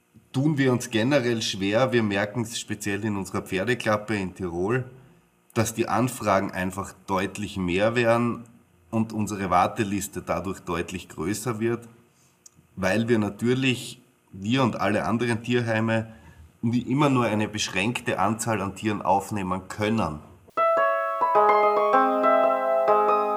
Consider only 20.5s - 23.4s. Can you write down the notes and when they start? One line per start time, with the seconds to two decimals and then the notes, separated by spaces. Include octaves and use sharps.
20.57 E5
20.77 C#5
21.21 B5
21.35 G#3
21.49 C6
21.63 D#5
21.76 C#6
21.93 C4
22.23 E5
22.43 E5
22.88 G#3
23.08 D#6